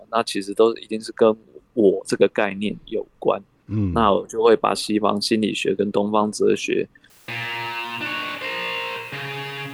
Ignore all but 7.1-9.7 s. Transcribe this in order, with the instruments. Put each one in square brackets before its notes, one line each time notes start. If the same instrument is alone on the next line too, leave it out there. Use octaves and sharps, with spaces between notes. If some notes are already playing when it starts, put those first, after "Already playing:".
[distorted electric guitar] A#2
D4 C#5
A#4 C5
C#3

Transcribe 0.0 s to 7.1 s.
那其实都一定是跟我这个概念有关。嗯，那我就会把西方心理学跟东方哲学